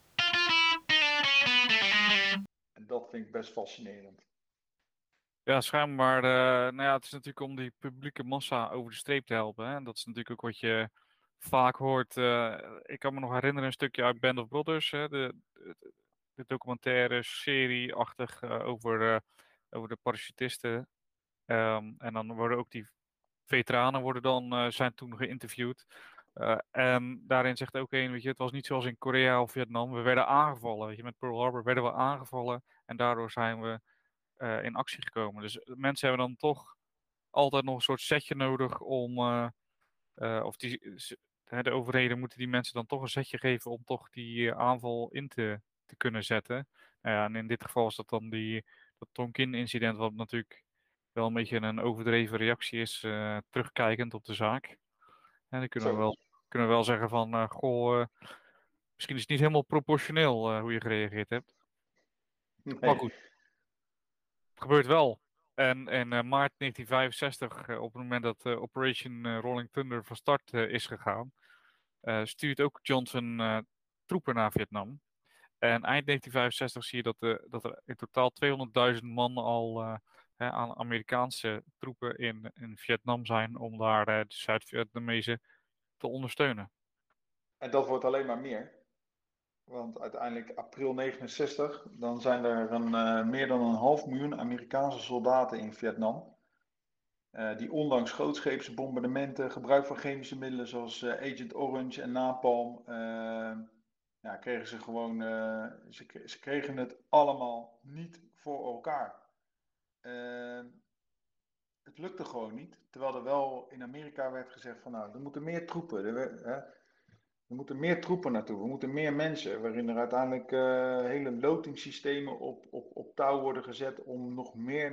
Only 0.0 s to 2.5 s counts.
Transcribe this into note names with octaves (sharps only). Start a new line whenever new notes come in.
F4
F4
E4
D#4
D4
C#4
B3
A3
G3
G#3
G#3
G3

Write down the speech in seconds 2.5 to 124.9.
En dat vind ik best fascinerend. Ja, schijnbaar. Uh, nou ja, het is natuurlijk om die publieke massa over de streep te helpen. Hè? Dat is natuurlijk ook wat je vaak hoort. Uh, ik kan me nog herinneren een stukje uit Band of Brothers. Hè? De, de, documentaire serie-achtig uh, over, over de parachutisten. Um, en dan worden ook die veteranen worden dan, zijn toen geïnterviewd. en daarin zegt ook een, weet je, het was niet zoals in Korea of Vietnam. We werden aangevallen. Weet je, met Pearl Harbor werden we aangevallen. En daardoor zijn we uh, in actie gekomen. Dus mensen hebben dan toch altijd nog een soort setje nodig om. Uh, uh, of die, de overheden moeten die mensen dan toch een setje geven om toch die aanval in te, te kunnen zetten. Nou ja, en in dit geval is dat dan die, dat Tonkin-incident, wat natuurlijk wel een beetje een overdreven reactie is, terugkijkend op de zaak. En dan kunnen we wel, kunnen we wel zeggen van, goh misschien is het niet helemaal proportioneel hoe je gereageerd hebt. Maar goed, gebeurt wel. En in maart 1965, op het moment dat Operation Rolling Thunder van start is gegaan, stuurt ook Johnson troepen naar Vietnam. En eind 1965 zie je dat, dat er in totaal 200.000 man al hè, aan Amerikaanse troepen in, in Vietnam zijn om daar de Zuid-Vietnamezen te ondersteunen. En dat wordt alleen maar meer. Want uiteindelijk april 69, dan zijn er een, uh, meer dan een half miljoen Amerikaanse soldaten in Vietnam. die ondanks grootscheepse bombardementen, gebruik van chemische middelen zoals Agent Orange en napalm, ja, kregen ze gewoon, ze, ze, kregen het allemaal niet voor elkaar. Het lukte gewoon niet. Terwijl er wel in Amerika werd gezegd van nou, er moeten meer troepen. Er moeten meer troepen naartoe. We moeten meer mensen. Waarin er uiteindelijk uh, hele lotingssystemen op, op, op touw worden gezet om nog meer